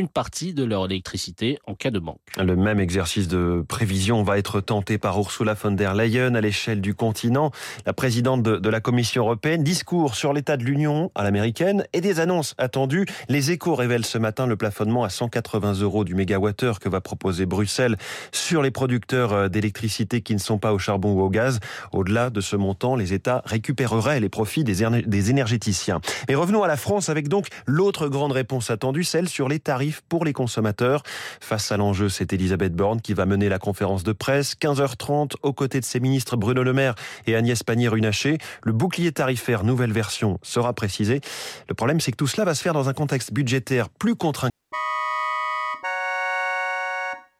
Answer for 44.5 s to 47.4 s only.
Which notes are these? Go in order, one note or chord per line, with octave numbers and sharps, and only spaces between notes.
D#5 B5 C#6
C#5 F#5 A#5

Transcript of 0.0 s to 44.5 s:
une partie de leur électricité en cas de manque. Le même exercice de prévision va être tenté par Ursula von der Leyen à l'échelle du continent. La présidente de, la Commission européenne, discours sur l'état de l'Union à l'américaine et des annonces attendues. Les échos révèlent ce matin le plafonnement à 180 euros du mégawattheure que va proposer Bruxelles sur les producteurs d'électricité qui ne sont pas au charbon ou au gaz. Au-delà de ce montant, les États récupéreraient les profit des, énergéticiens. Et revenons à la France avec donc l'autre grande réponse attendue, celle sur les tarifs pour les consommateurs. Face à l'enjeu, c'est Elisabeth Borne qui va mener la conférence de presse. 15h30, aux côtés de ses ministres Bruno Le Maire et Agnès Pannier-Runacher. Le bouclier tarifaire nouvelle version sera précisé. Le problème, c'est que tout cela va se faire dans un contexte budgétaire plus contraint